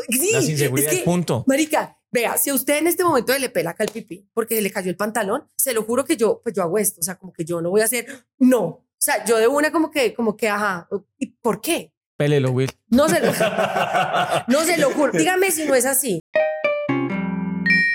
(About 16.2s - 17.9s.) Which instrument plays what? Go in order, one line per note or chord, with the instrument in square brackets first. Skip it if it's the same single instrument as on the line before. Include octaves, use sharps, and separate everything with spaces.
[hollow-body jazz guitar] D#5 G5
D5
C3 C#4 F4
F2 A#2 G3
[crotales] A#6 D7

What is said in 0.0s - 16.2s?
Sí, Las inseguridades, es que, punto. Marica, vea, si a usted en este momento le pela acá el pipí porque le cayó el pantalón, se lo juro que yo, pues yo hago esto. O sea, como que yo no voy a hacer, no. O sea, yo de una como que, como que, ajá, ¿y por qué? Pélelo, Will. No se lo, no se lo juro. Dígame si no es así.